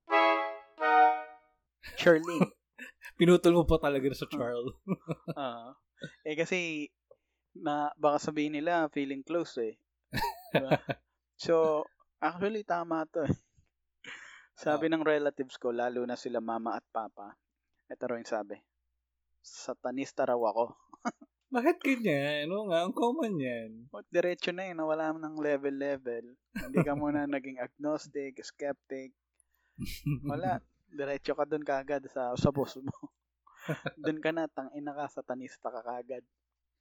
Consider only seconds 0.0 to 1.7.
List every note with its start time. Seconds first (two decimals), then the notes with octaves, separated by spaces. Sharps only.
0.09 E4 G#4 C#5 E5
0.78 D#4 A#4 D#5 F#5